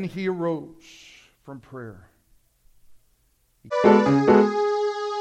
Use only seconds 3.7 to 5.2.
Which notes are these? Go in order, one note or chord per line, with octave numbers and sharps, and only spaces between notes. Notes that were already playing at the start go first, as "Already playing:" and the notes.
Already playing: B4 D5
G#3 B3 F#4 A4
C#3 G#4
G#3 B3 F#4 A4